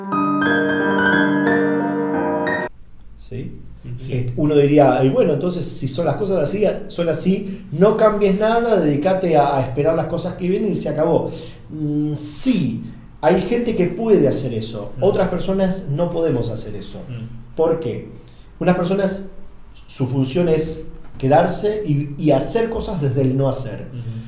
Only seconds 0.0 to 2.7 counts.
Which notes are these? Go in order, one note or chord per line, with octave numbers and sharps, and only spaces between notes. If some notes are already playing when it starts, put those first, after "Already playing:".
Already playing: G3
D3 D#6
G6
A#3 G#6
G6
G3
G6
F#6
G6
D3 G#6
A#3 A6
A#3
F2
F#3 A#6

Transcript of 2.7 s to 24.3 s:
¿Sí? Uno diría, y bueno, entonces si son las cosas así, son así, no cambies nada, dedícate a, esperar las cosas que vienen y se acabó. Mm, sí, hay gente que puede hacer eso, otras personas no podemos hacer eso. ¿Por qué? Unas personas, su función es quedarse y, hacer cosas desde el no hacer.